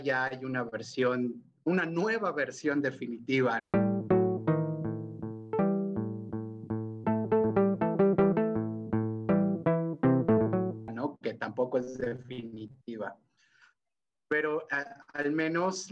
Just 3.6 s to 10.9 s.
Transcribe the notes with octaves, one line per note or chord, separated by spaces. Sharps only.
A2 G3 G4
A2 F#3 F#4
D#3 E3 D#4
A2
A2
A4
E3 G3 G4
A2
A2
A2
A2 A3 A4
A3 A4
A2
G3 G4
E3 A3 A4
G3 G4
E3 G3 G4
A3 A4
A2
A2
E3 G3 G4
E3 E4
C3 E3 C4
A2 A3
A2
F#3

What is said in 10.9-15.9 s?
¿no? Que tampoco es definitiva. Pero uh, al menos